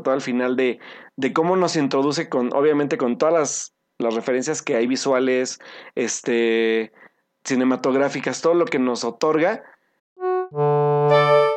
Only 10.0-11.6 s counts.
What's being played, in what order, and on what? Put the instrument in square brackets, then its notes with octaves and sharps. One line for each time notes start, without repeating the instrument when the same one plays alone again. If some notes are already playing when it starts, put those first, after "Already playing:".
[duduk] F#4
D3
[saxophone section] A4 D5